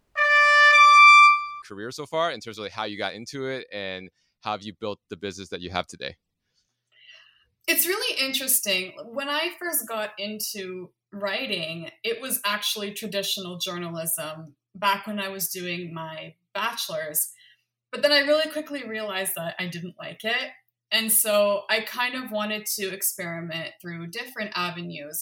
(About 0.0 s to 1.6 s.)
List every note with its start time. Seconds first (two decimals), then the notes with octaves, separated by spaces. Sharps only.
0.18 D5
0.71 D6